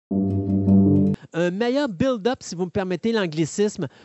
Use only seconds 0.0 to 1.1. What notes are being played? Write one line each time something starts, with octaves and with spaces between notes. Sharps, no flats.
G2
G2
G2
G2
D3